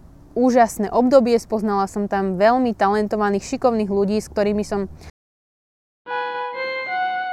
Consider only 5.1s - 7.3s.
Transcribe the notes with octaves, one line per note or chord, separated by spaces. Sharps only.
B4 G#5
C5 C7
F#5